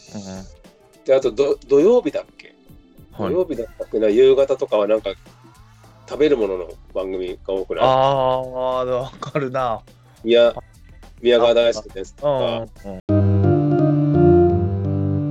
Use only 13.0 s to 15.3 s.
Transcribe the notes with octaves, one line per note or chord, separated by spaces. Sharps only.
G2 D#4
D3 F4
F4
D3 D#4
F2 F4
G2
D3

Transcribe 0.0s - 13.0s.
で、あとど、土曜日だっけ？はい、土曜日だったっけな、夕方とかはなんか、食べるものの番組が多くない？ああ、わかるな。宮宮川大輔のやつとうんか、うん。